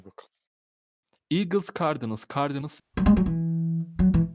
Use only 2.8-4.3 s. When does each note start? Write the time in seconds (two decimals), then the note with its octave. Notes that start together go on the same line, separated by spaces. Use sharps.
2.97 F#3
3.06 G#3
3.17 F#3
3.26 E3
3.99 F#3
4.14 E3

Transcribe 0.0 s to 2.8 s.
bakalım. Eagles Cardinals. Cardinals